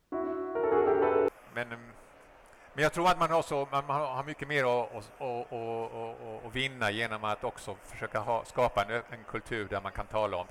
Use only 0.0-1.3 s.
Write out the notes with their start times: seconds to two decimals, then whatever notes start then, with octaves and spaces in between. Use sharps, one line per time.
0.12 E4 F#4
0.55 A#4
0.63 A4
0.72 F#4 G#4
0.86 G4 A4
1.02 A4 B4